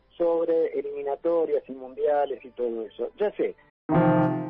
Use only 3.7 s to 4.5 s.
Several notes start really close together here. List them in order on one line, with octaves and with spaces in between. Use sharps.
D#3 C3 F3